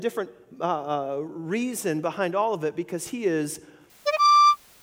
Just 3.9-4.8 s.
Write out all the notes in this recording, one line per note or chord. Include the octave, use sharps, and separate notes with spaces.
D5
D#5
D6